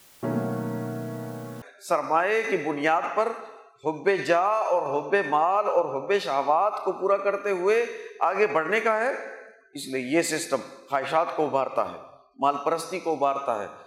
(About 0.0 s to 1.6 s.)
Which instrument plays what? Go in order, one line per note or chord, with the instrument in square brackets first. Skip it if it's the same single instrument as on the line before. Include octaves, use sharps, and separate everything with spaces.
[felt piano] B2 D#3 F#3 A3 A#3 C#4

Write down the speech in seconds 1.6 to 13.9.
سرمایہ کی بنیاد پر حب جا اور حب مال اور حب شہوات کو پورا کرتے ہوئے آگے بڑھنے کا ہے۔ اس لیے یہ سسٹم خواہشات کو ابھارتا ہے، مال پرستی کو ابھارتا ہے،